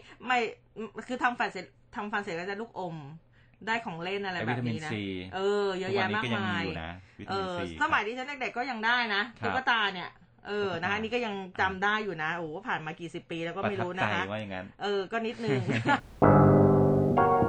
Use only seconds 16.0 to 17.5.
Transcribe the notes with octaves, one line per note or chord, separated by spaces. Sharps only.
G1 G#2 E5
F#4 A#4 C#5 F5 G5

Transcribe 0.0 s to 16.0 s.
ไม่คือทำฟันเสร็จทำฟันเสร็จก็จะลูกอมได้ของเล่นอะไรไอ้แบบวิตามินซีนี้นะเออ เยอะแยะมากทุกวันนี้ก็ยังมีอยู่นะเออวิตามินซีสมัยที่ฉันเด็กๆก็ยังได้นะครับตุ๊กตาเนี่ยเออตุ๊กตานะคะนี่ก็ยังจำได้อยู่นะโอ้โหผ่านมากี่สิบปีแล้วก็ไม่รู้นะประทับใจคะว่าอย่างนั้นเออก็นิดนึง